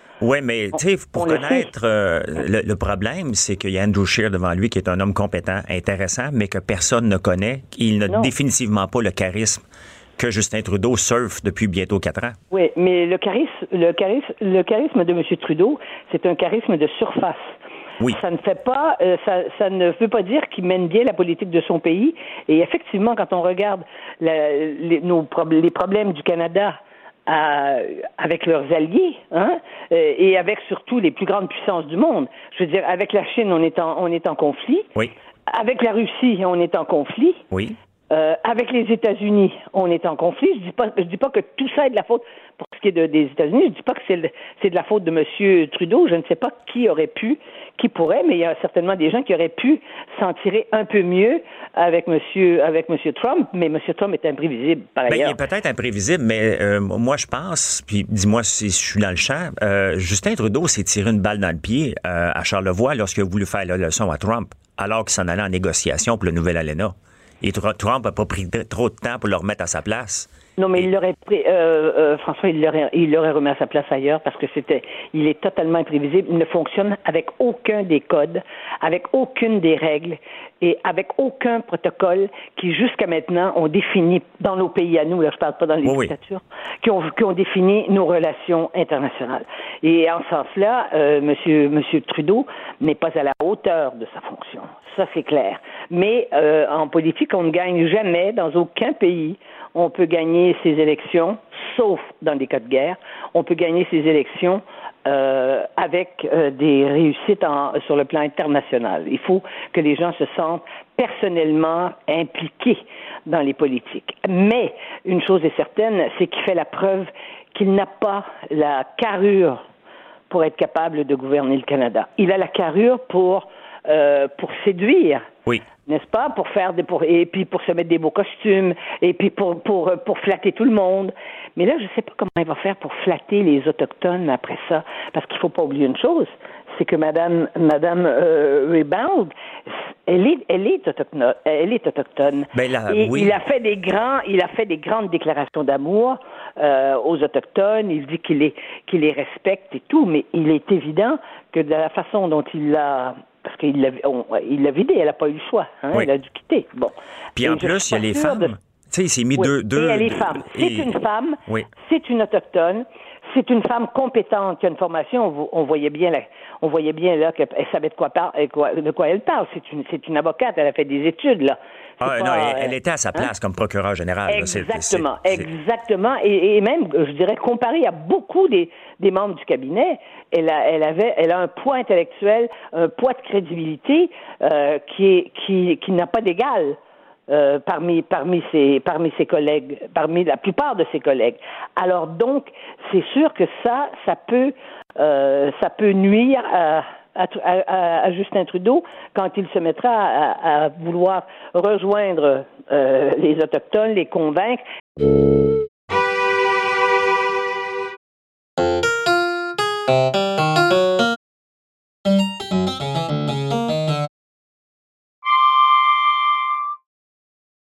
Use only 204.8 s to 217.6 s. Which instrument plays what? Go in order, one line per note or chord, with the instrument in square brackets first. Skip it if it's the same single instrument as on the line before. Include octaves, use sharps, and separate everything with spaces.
[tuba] C#2 [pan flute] A4
[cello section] G4 B4
[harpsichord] F2
A#4
F4
G#4
C3
G3
D#3
F4
F#3
A#3
G3
A#5
G4
F#2
C4
C#3
E3
D2
C#3
A#3
D#3
D3
[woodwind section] C6 D6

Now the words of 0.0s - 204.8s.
Oui, mais tu sais, pour connaître euh, le, problème, c'est qu'il y a Andrew Scheer devant lui qui est un homme compétent, intéressant, mais que personne ne connaît. Il n'a définitivement pas le charisme que Justin Trudeau surfe depuis bientôt quatre ans. Oui, mais le charisme, le charisme, le charisme de M. Trudeau, c'est un charisme de surface. Oui. Ça ne fait pas, euh, ça, ça, ne veut pas dire qu'il mène bien la politique de son pays. Et effectivement, quand on regarde les, nos, les problèmes du Canada avec leurs alliés hein, euh, et avec surtout les plus grandes puissances du monde. Je veux dire, avec la Chine, on est en, on est en conflit. Oui. Avec la Russie, on est en conflit. Oui. Euh, avec les États-Unis, on est en conflit. Je dis pas, je dis pas que tout ça est de la faute pour ce qui est de, des États-Unis. Je dis pas que c'est de, c'est de la faute de M. Trudeau. Je ne sais pas qui aurait pu, qui pourrait, mais il y a certainement des gens qui auraient pu s'en tirer un peu mieux avec Monsieur, avec Monsieur Trump. Mais M. Trump est imprévisible par ben, ailleurs. il est peut-être imprévisible, mais euh, moi je pense, puis dis-moi si je suis dans le champ. Euh, Justin Trudeau s'est tiré une balle dans le pied à Charlevoix lorsqu'il a voulu faire la leçon à Trump, alors qu'il s'en allait en négociation pour le nouvel ALENA. Et Trump n'a pas pris trop de temps pour le remettre à sa place. Non, mais il l'aurait pris, euh, euh, François, il l'aurait, il l'aurait remis à sa place ailleurs parce que c'était, il est totalement imprévisible. Il ne fonctionne avec aucun des codes, avec aucune des règles et avec aucun protocole qui, jusqu'à maintenant, ont défini dans nos pays à nous, là, je parle pas dans les dictatures, qui ont, qui ont défini nos relations internationales. Et en ce sens-là, euh, Monsieur, Monsieur Trudeau n'est pas à la hauteur de sa fonction. Ça, c'est clair. Mais euh, en politique, on ne gagne jamais dans aucun pays on peut gagner ces élections, sauf dans des cas de guerre, on peut gagner ces élections euh, avec euh, des réussites sur le plan international. Il faut que les gens se sentent personnellement impliqués dans les politiques. Mais une chose est certaine, c'est qu'il fait la preuve qu'il n'a pas la carrure pour être capable de gouverner le Canada. Il a la carrure pour euh, pour séduire. Oui. N'est-ce pas? Pour faire des, pour, et puis pour se mettre des beaux costumes, et puis pour, pour, pour flatter tout le monde. Mais là, je ne sais pas comment il va faire pour flatter les Autochtones après ça. Parce qu'il ne faut pas oublier une chose, c'est que Madame, Madame euh, Rebound, elle est, elle est autochtone. Elle est autochtone. Ben là, et oui. il a fait des grands, il a fait des grandes déclarations d'amour euh, aux autochtones. Il dit qu'il les, qu'il les respecte et tout, mais il est évident que de la façon dont il l'a parce qu'il l'a, il l'a vidé, elle n'a pas eu le choix. Hein, Elle a dû quitter. Bon. Puis en plus, il y a les femmes. Tu sais, il s'est mis deux, deux. Et elle est femme. C'est une femme. Oui. C'est une autochtone. C'est une femme compétente qui a une formation. On, voyait bien là, on voyait bien là qu'elle savait de quoi, de quoi elle parle. C'est une, c'est une avocate. Elle a fait des études là. Ah, non, elle, était à sa hein? place comme procureur général. Exactement, exactement. Et, même, je dirais, comparé à beaucoup des, des membres du cabinet, elle a, elle avait, elle a un poids intellectuel, un poids de crédibilité euh, qui est, qui, qui n'a pas d'égal. Euh, parmi parmi ses parmi ses collègues, parmi la plupart de ses collègues. Alors donc, c'est sûr que ça, ça peut euh, ça peut nuire à, à, Justin Trudeau quand il se mettra à, vouloir rejoindre euh, les Autochtones, les convaincre.